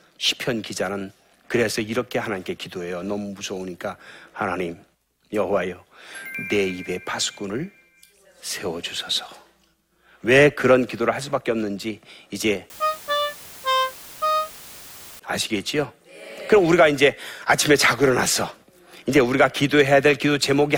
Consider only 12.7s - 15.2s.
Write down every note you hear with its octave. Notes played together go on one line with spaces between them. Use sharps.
D#5
D5
C5
D#5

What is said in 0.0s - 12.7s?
시편 기자는 그래서 이렇게 하나님께 기도해요. 너무 무서우니까 하나님 여호와여 내 입에 파수꾼을 세워 주소서. 왜 그런 기도를 할 수밖에 없는지 이제